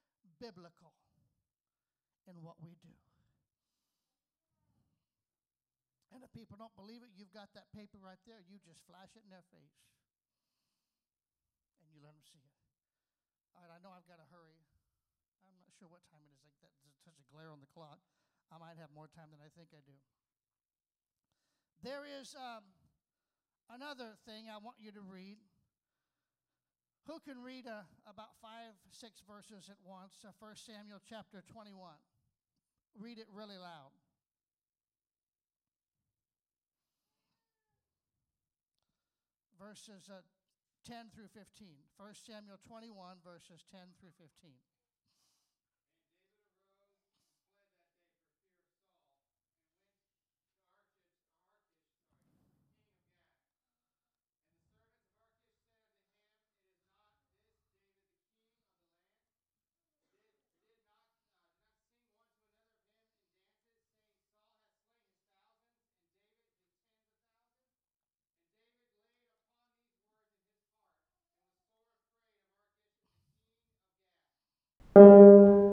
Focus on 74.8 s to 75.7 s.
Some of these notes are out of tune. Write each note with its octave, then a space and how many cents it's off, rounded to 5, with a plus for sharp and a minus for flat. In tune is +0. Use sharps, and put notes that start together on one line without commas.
G3 +40 G#4 +0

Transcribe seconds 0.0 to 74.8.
biblical in what we do. And if people don't believe it, you've got that paper right there. You just flash it in their face. And you let them see it. All right, I know I've got to hurry. I'm not sure what time it is. Like that, there's such a glare on the clock. I might have more time than I think I do. There is um, another thing I want you to read. Who can read uh, about five, six verses at once? Uh, 1 Samuel chapter 21. Read it really loud. Verses uh, 10 through 15. 1 Samuel 21, verses 10 through 15.